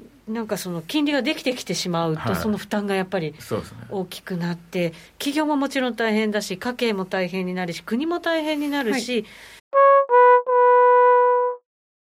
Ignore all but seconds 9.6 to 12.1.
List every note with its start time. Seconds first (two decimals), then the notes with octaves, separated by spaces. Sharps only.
9.74 C#5
10.11 B4
10.49 B4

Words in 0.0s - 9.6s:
なんかその金利ができてきてしまうと、はい。その負担がやっぱり。大きくなって、企業ももちろん大変だし、家計も大変になるし、国も大変になるし、